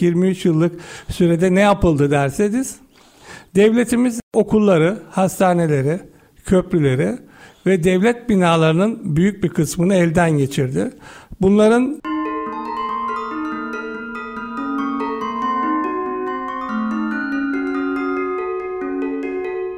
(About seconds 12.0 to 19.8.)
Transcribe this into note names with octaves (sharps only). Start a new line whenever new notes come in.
D#4 C6
A4
A#3
A5
A4 A#5
C6
A#3 C#6
A4 F6
D#6
D#4
F6
A#3
A4 F6
A#3
A4 D#6
A#3 F6
C#4 D#6
A#3 C#6
A4 A#5
A#3 C6
C4 C6
D#4
F#4
C4
C4 C6
C4 C#6
D#6
A3 F6
D#4 F6
C#4 F#6
C#4 F6
F#4 F6
F6
C#4 D#6
F#4 D#6
F#4
A4
F#4
C#4
A4
F#4
A4